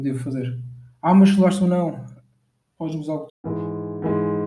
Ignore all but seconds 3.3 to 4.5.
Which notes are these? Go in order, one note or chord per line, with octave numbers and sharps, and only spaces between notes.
G#2 E3 G#3
G#2 E3 G#3